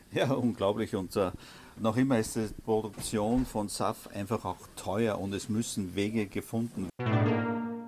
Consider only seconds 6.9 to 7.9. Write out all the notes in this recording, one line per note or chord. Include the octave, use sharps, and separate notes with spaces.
B2
A2
D4
G#2
A#3